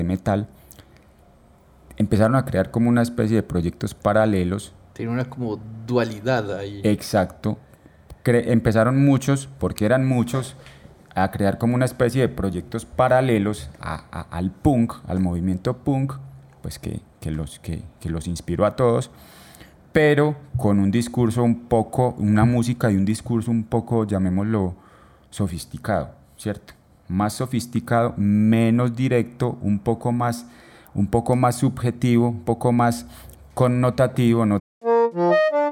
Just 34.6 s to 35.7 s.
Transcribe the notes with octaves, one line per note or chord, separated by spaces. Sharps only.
A#3
F3
D#5
D4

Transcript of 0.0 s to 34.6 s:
metal, empezaron a crear como una especie de proyectos paralelos. Tiene una como dualidad ahí. Exacto. Cre- empezaron muchos, porque eran muchos, a crear como una especie de proyectos paralelos a- a- al punk, al movimiento punk, pues que, que los, que, que los inspiró a todos, pero con un discurso un poco, una música y un discurso un poco, llamémoslo, sofisticado, ¿cierto? Más sofisticado, menos directo, un poco más, un poco más subjetivo, un poco más connotativo, no